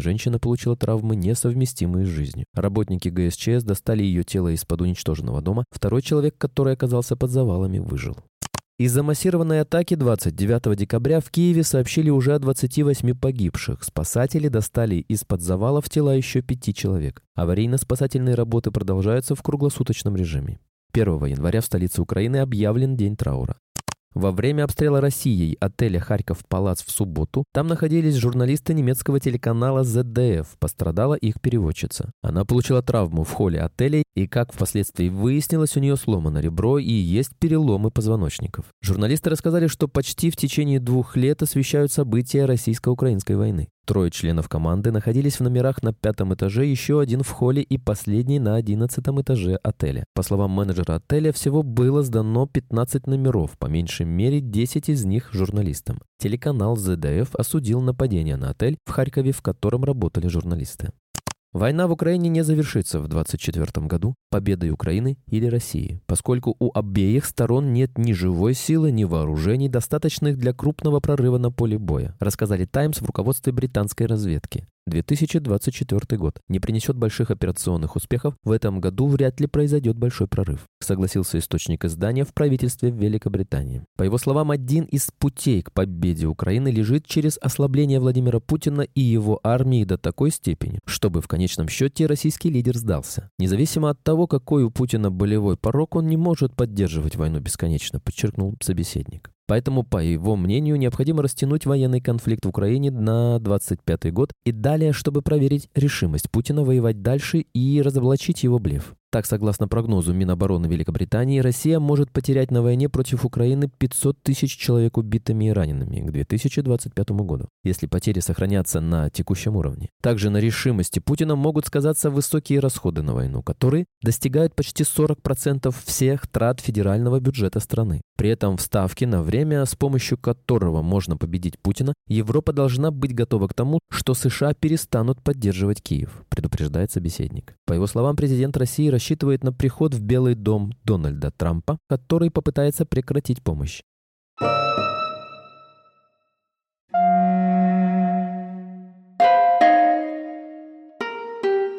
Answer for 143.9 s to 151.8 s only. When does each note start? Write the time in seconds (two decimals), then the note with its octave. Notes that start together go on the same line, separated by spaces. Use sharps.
144.41 C#3 A#4 D5 E6
144.77 D#5
146.94 F#3 F5
149.20 B4 C5 F5
149.61 D#4 C#5 D#5 F5
151.01 A#4
151.43 G4